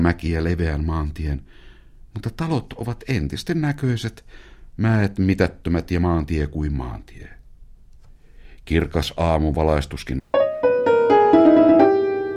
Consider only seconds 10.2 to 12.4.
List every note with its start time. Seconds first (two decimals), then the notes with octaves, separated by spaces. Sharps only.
10.34 C#5
10.40 D#5
10.63 B4
10.86 A#4
11.10 G#4
11.33 E4
11.45 D#4
11.56 E4
11.69 E4
11.79 G4